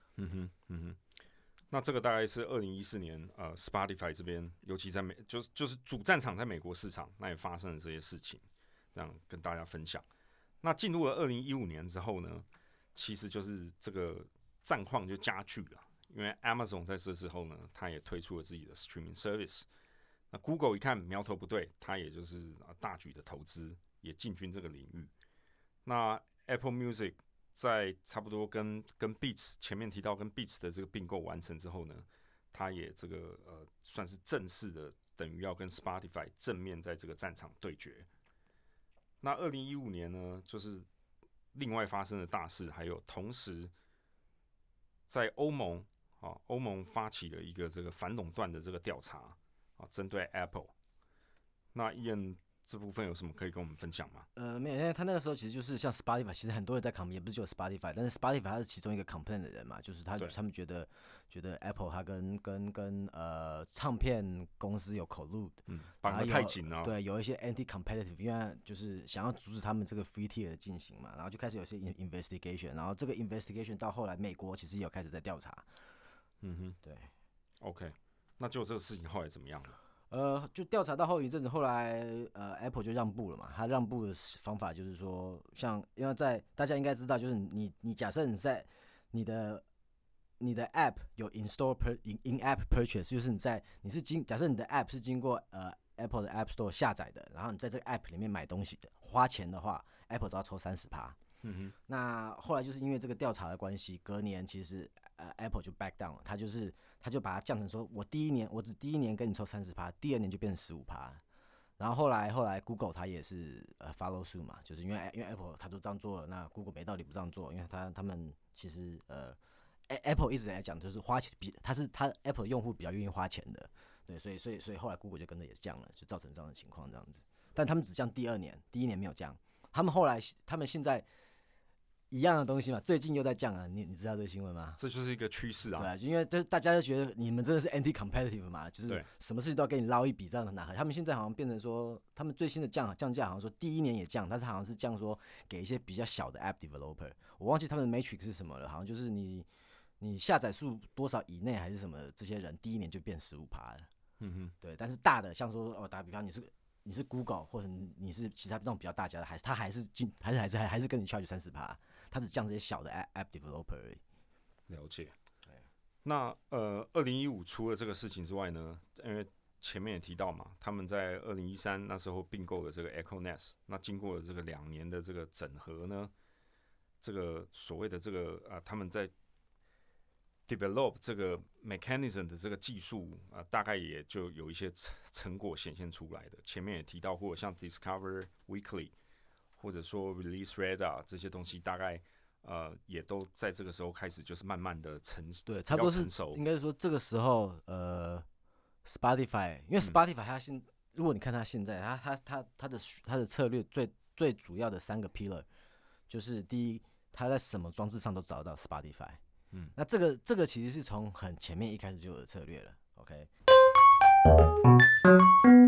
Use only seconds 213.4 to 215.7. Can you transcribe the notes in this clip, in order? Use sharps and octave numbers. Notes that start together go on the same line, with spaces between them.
C5
C#6
G5
D#2
G#4
B2
A6
F#3
C#6
B3